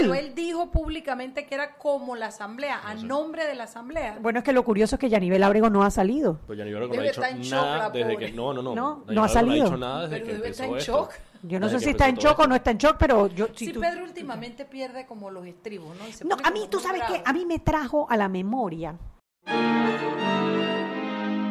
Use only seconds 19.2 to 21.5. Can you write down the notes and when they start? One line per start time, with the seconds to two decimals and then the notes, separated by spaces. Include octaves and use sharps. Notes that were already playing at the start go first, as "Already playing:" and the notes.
19.48 D3 F3 A#3 D#4 G#5
19.84 A5
20.19 D3 G3 B3 E4 A#5
20.54 A#5
20.90 G#3 C4 D#4